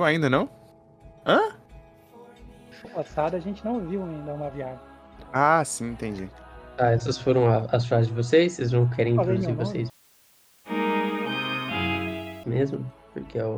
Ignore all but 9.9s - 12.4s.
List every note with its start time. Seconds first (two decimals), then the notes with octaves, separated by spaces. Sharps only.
10.67 G3 G#3 A#3 D#4 G#4 A#4
11.25 C3 D#6 G6
11.70 F#2 E4 G#4 F5
12.06 E5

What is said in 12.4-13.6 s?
mesmo? Porque é o